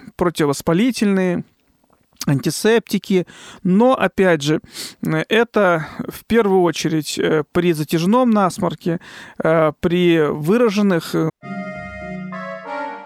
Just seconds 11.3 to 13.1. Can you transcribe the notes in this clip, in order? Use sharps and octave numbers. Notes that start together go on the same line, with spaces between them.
C#3 F#3 G3 D#5 F5
C#2 G2
D#3 F#3
C#5 E5 C6 D#6 A6
C#4 D4 A#4 A#5
G3 A#3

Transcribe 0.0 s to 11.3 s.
противовоспалительные, антисептики, но, опять же, это в первую очередь э, при затяжном насморке, при выраженных